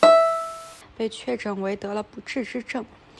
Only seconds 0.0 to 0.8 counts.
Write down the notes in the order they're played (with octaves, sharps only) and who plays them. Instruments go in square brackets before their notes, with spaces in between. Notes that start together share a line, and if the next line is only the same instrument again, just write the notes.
[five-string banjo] E5